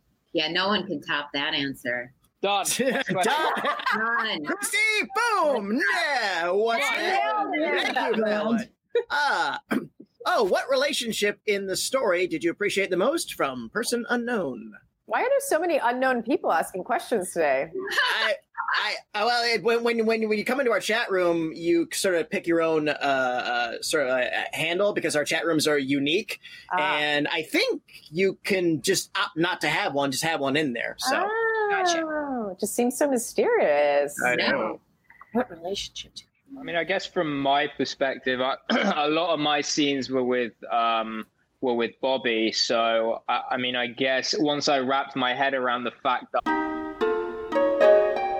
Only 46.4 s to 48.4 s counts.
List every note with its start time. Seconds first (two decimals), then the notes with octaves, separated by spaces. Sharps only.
46.46 D#4 G4
47.01 F4 A4
47.52 D#4 C#5
47.81 F#4 G#4 C#5 D#5
48.16 G5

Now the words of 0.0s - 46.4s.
yeah, no one can top that answer. Done. Done. None. Christy, boom! Yeah, what's that? Nailed. Thank you for that. Ah, oh, what relationship in the story did you appreciate the most from person unknown? Why are there so many unknown people asking questions today? I, I, I- well, it, when when when when you come into our chat room, you sort of pick your own uh, uh, sort of uh, handle because our chat rooms are unique, Ah. and I think you can just opt not to have one, just have one in there. So oh, it just seems so mysterious. I know. What relationship? I mean, I guess from my perspective, I, a lot of my scenes were with um, were with Bobby. So I, I mean, I guess once I wrapped my head around the fact that